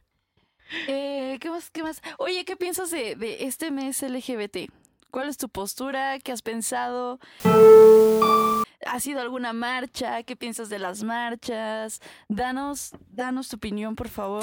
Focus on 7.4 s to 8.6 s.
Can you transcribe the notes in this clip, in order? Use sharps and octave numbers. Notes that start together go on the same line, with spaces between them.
A3
D6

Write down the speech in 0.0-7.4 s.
Eh, ¿Qué más? ¿Qué más? Oye, ¿qué piensas de, de este mes LGBT? ¿Cuál es tu postura? ¿Qué has pensado?